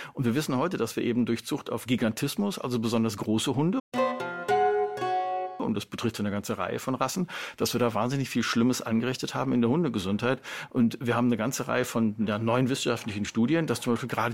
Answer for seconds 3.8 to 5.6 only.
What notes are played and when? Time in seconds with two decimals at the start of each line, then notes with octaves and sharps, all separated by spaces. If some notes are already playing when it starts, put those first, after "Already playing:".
3.94 B3 D4 C5
4.20 F3
4.49 G#3 F#5
4.97 C#4 F#4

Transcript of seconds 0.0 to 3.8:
Und wir wissen heute, dass wir eben durch Zucht auf Gigantismus, also besonders große Hunde,